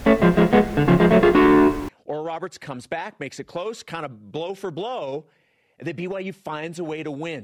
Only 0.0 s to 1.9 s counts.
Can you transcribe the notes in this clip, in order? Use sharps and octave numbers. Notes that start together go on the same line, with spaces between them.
A3 C#4
F3 G#3
F3 G#3
G#3 B3
D3
C#3 F3
F3 G#3
F#3 A3
F4 G#4
D4 F#4